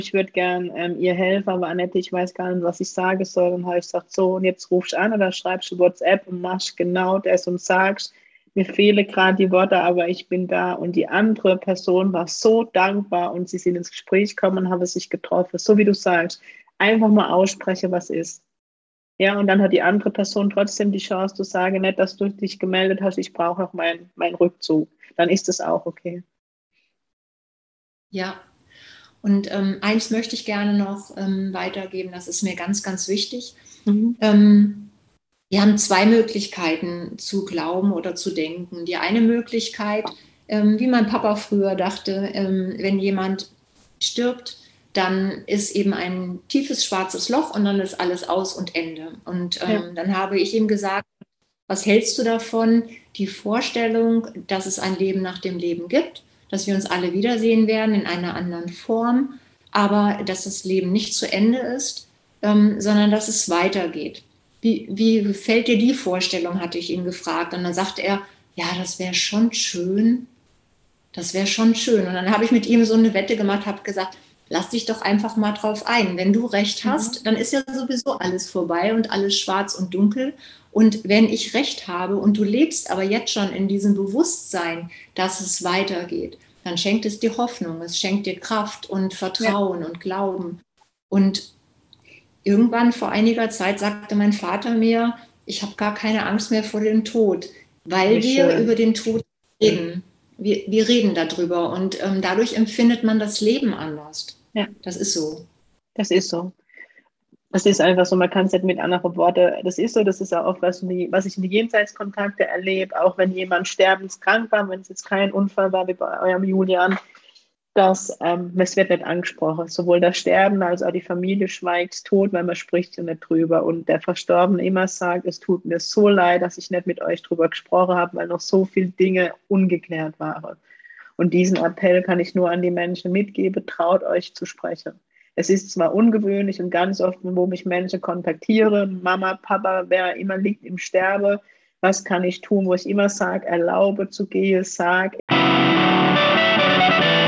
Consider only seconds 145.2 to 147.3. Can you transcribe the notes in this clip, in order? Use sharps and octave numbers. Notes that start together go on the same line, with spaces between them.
C#3 F#3 B3 E4
E2 D3 F#3
A2 F#3 A3 D5
E5
F#2 D3 F#3 D5
D5
F#5
E5
A2 E3 A3 D5